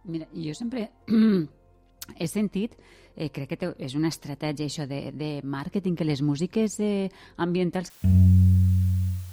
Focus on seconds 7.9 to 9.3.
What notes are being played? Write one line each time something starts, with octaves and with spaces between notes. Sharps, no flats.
F#2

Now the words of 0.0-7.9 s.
Mira, jo sempre he sentit, eh, crec que és una estratègia això de, de màrqueting, que les músiques eh, ambientals